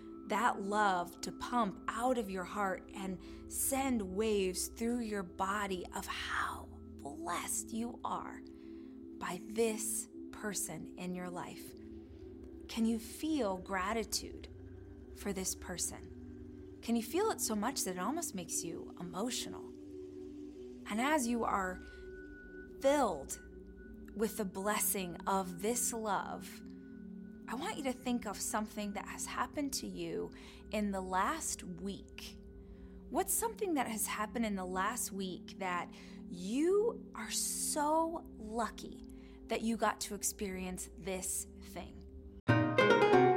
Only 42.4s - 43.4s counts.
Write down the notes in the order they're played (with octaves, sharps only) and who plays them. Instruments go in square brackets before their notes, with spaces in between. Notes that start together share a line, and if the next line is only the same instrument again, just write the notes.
[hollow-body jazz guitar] A#2 D#4
G#3 C5
A#4
G#4
C3 F#4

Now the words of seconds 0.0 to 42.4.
that love to pump out of your heart and send waves through your body of how blessed you are by this person in your life. Can you feel gratitude for this person? Can you feel it so much that it almost makes you emotional? And as you are filled with the blessing of this love, I want you to think of something that has happened to you in the last week. What's something that has happened in the last week that you are so lucky that you got to experience this thing?